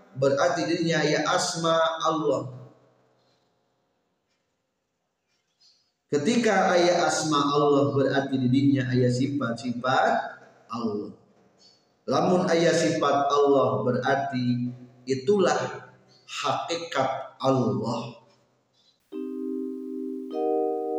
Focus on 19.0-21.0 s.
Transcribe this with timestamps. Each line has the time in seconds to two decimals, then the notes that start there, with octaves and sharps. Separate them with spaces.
19.12 C4 D#4 G4
20.31 D#4 G4 A#4 D#5 F#5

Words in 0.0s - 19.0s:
berarti dirinya ya asma Allah. Ketika ayat asma Allah berarti dirinya ayat sifat-sifat Allah. Lamun ayat sifat Allah berarti itulah hakikat Allah